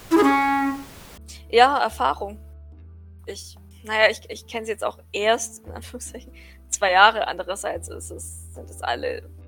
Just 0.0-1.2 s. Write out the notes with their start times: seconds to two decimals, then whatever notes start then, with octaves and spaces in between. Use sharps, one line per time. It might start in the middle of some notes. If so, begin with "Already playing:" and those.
0.11 E4
0.17 G#4
0.23 C#4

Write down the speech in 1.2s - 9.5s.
ja, Erfahrung. Ich, naja, ich, ich kenne sie jetzt auch erst, in Anführungszeichen, zwei Jahre. Andererseits es, sind es alle